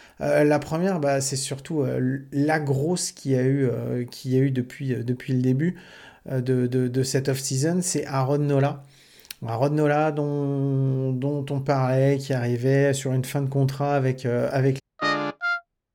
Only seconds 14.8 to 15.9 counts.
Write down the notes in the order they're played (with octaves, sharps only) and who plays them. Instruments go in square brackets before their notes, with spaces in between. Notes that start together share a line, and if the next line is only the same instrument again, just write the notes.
[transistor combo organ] D3 G#3 D4 F4 [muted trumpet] D#5
[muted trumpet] F5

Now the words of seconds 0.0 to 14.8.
Euh, la première, bah, c'est surtout euh, la grosse qui a eu, qui a eu depuis, depuis le début de, de, de, cette off-season, c'est Aaron Nola. Aaron Nola dont, dont, on parlait, qui arrivait sur une fin de contrat avec, avec